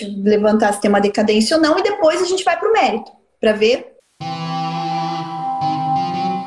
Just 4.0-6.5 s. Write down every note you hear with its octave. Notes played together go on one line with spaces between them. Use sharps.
E3 C4
C4
C4
E4
C4
C4
D#3 C4
C4
F3
C4
F#3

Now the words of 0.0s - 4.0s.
levantar se tem uma decadência ou não, e depois a gente vai para o mérito, para ver